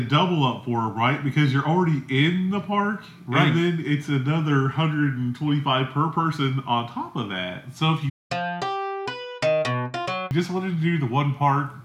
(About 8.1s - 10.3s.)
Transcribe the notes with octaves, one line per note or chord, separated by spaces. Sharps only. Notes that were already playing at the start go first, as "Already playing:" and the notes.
F3
G4
B4
D#3
B2
F4
F#3